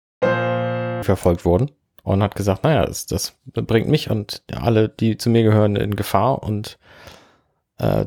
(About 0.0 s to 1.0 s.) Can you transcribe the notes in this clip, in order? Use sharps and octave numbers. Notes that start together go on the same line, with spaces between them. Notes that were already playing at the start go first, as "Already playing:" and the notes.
A#2 F3 C5